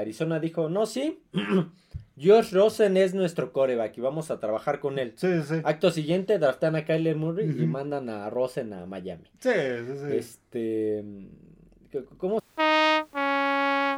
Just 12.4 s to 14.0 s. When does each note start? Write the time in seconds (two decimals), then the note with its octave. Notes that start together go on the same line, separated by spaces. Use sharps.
12.59 D#4
13.16 C#4